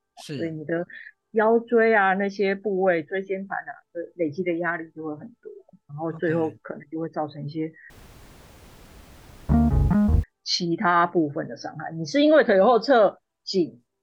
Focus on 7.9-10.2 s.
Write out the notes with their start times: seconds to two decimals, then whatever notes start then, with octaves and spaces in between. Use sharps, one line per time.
9.49 D2 G3 A#3
9.71 G1 D2 C#3
9.90 F3 G#3
10.08 G1 D#2